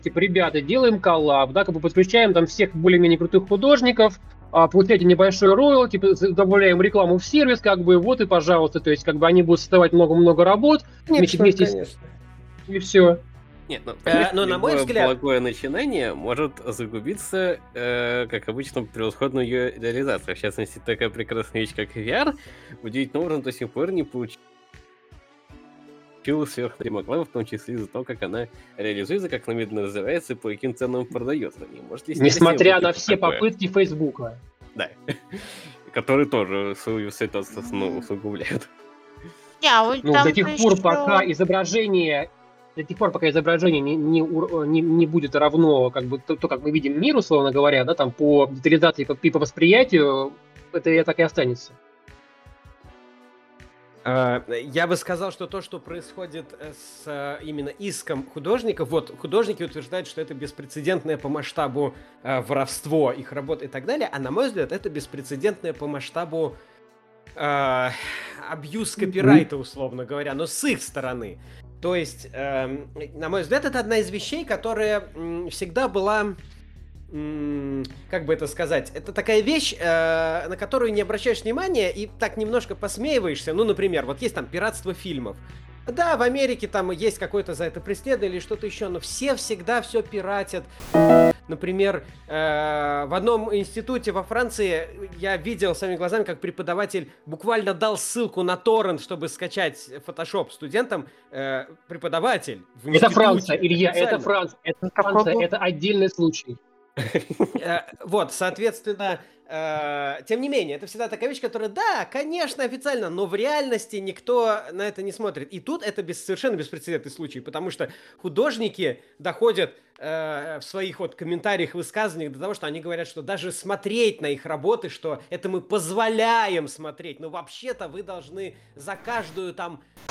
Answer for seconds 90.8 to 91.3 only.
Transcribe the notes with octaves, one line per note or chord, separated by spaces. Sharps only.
E3 D#5
B3 E5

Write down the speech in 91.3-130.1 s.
Например, э, в одном институте во Франции я видел своими глазами, как преподаватель буквально дал ссылку на торрент, чтобы скачать Photoshop студентам. Э, преподаватель в Это Франция, Илья, это. Франция, это Франция, это отдельный случай. Э, Вот, соответственно, э, тем не менее, это всегда такая вещь, которая, да, конечно, официально, но в реальности никто на это не смотрит. И тут это без, совершенно беспрецедентный случай, потому что художники доходят э, в своих вот комментариях, высказываниях до того, что они говорят, что даже смотреть на их работы, что это мы позволяем смотреть, но вообще-то вы должны за каждую там